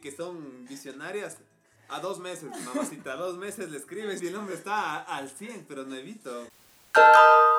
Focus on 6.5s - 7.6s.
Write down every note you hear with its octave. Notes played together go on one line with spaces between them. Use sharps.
A#4 D#5 A5 F6 G6
B5 D#6 G6